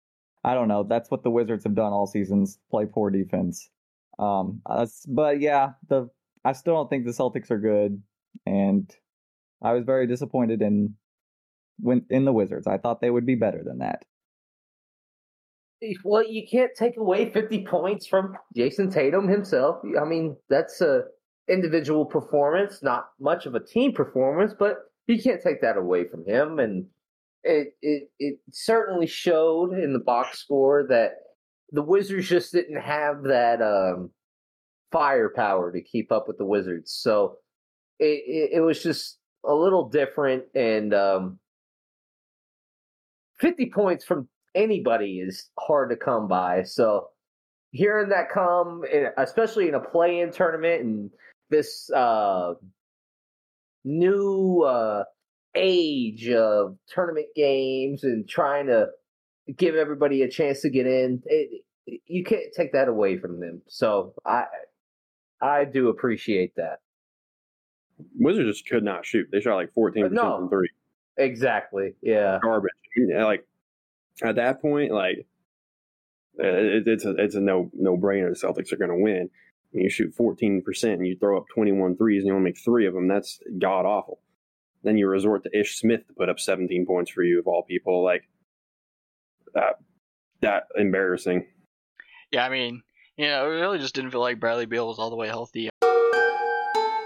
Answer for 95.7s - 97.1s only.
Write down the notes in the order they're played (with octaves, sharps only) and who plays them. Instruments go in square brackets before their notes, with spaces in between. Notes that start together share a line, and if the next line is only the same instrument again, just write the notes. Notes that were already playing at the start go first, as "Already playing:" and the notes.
[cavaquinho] F#4 D6 [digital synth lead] A#4
[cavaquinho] G5 G#5 [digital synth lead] G6
[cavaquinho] A4